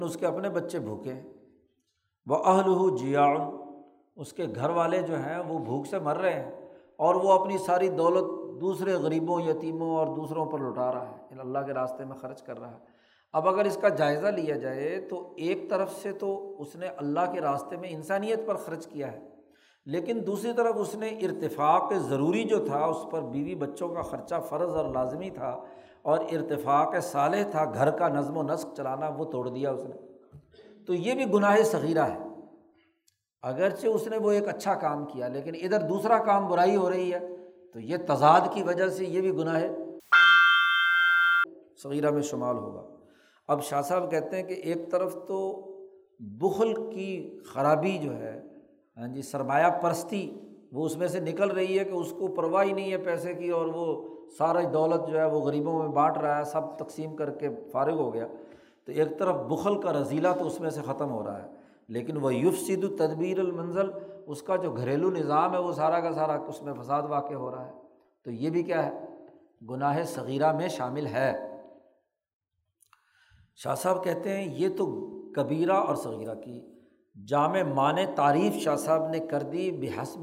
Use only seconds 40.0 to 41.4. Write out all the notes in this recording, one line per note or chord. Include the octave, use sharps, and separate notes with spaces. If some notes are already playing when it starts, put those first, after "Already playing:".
D6 F6 G6 C7 E7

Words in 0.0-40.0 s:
اس کے اپنے بچے بھوکے ہیں وہ اہل ہو اس کے گھر والے جو ہیں وہ بھوک سے مر رہے ہیں اور وہ اپنی ساری دولت دوسرے غریبوں، یتیموں اور دوسروں پر لٹا رہا ہے اللہ کے راستے میں خرچ کر رہا ہے۔ اب اگر اس کا جائزہ لیا جائے تو ایک طرف سے تو اس نے اللہ کے راستے میں انسانیت پر خرچ کیا ہے، لیکن دوسری طرف اس نے ارتفاق ضروری جو تھا، اس پر بیوی بچوں کا خرچہ فرض اور لازمی تھا اور ارتفاق صالح تھا، گھر کا نظم و نسق چلانا وہ توڑ دیا اس نے۔ تو یہ بھی گناہ صغیرہ ہے۔ اگرچہ اس نے وہ ایک اچھا کام کیا، لیکن ادھر دوسرا کام برائی ہو رہی ہے، تو یہ تضاد کی وجہ سے یہ بھی گناہ